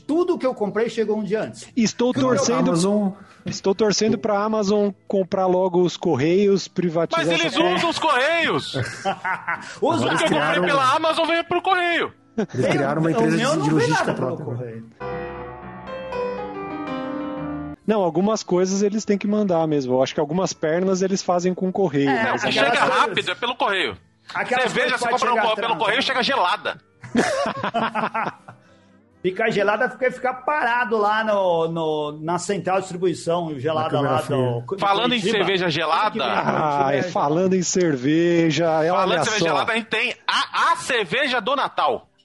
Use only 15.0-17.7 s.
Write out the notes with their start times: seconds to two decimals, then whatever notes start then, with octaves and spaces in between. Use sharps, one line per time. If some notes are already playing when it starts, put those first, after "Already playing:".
Already playing: C2 C3 G#3 F4 G4 B4
15.12 F3
15.37 B2
15.62 B1
15.87 B1 C5
16.12 G3 B4
16.37 D3 G#4
16.54 G4
16.62 F2
16.70 D#4
16.87 F2 C4
17.04 D4
17.12 G#3
17.20 C4
17.37 D#2 D4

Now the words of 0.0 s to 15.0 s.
Tudo que eu comprei chegou um dia antes. Estou torcendo, Amazon, estou torcendo pra Amazon comprar logo os correios, privatizar. Mas eles usam os correios. Usa Tudo que eu comprei pela Amazon veio pro correio. eles criaram uma O empresa de, não de logística própria. correio.